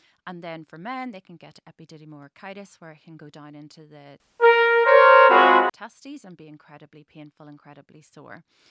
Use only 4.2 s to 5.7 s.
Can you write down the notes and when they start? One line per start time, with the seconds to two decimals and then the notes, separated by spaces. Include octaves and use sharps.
4.42 A#4
4.85 A#4 C5 C#5
5.29 G#3 C4 F4 F#4 G#4 B5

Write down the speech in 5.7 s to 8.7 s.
testes and be incredibly painful, incredibly sore.